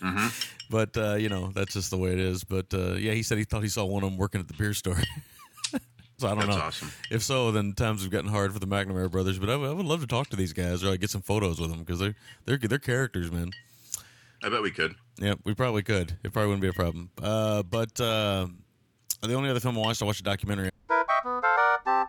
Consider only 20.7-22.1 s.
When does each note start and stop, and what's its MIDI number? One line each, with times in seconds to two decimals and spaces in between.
20.90 21.01 64
20.90 21.01 70
20.90 21.01 71
21.08 21.19 75
21.08 21.19 76
21.08 21.19 79
21.08 21.19 85
21.24 21.39 59
21.43 21.56 69
21.43 21.56 72
21.43 21.56 77
21.57 21.75 70
21.57 21.75 74
21.57 21.75 78
21.86 22.02 60
21.86 22.02 67
21.86 22.02 81